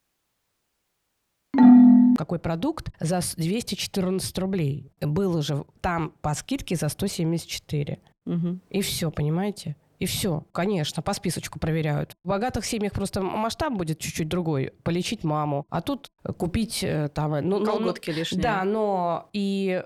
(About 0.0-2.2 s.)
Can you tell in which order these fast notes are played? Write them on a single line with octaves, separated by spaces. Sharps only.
C#4 B3 G#3